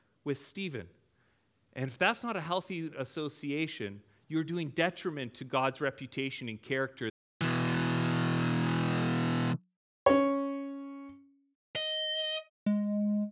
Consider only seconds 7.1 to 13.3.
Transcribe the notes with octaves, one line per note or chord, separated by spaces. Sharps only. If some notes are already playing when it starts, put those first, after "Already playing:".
B2 E3
C#4 C#5
D#5
G#3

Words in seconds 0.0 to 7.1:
with Stephen. And if that's not a healthy association, you're doing detriment to God's reputation and character